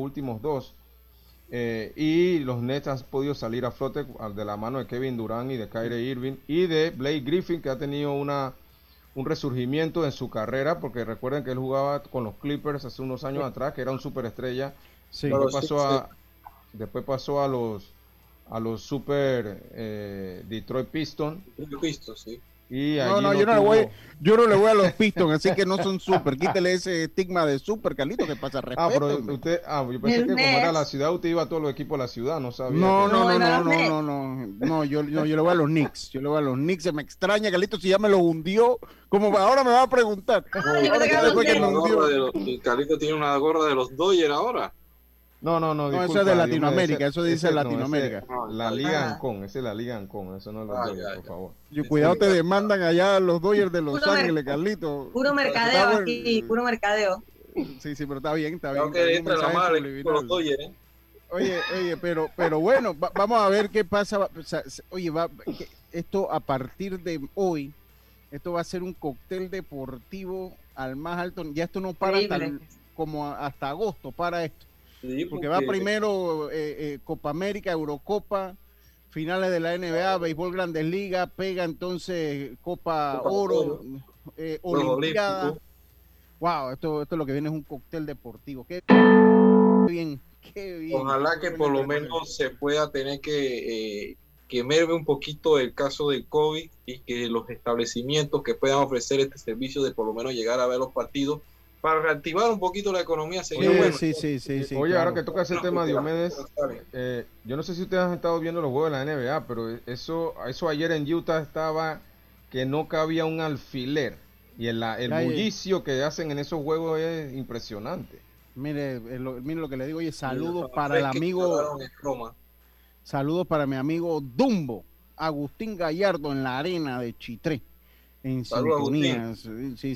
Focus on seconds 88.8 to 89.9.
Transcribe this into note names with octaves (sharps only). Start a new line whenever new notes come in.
G3 B3 A4